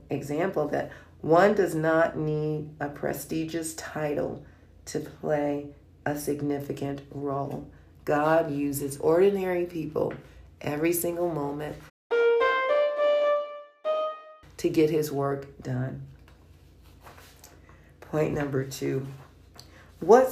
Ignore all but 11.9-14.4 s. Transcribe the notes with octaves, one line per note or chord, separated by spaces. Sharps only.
A#4
C5
D5
D5
D#5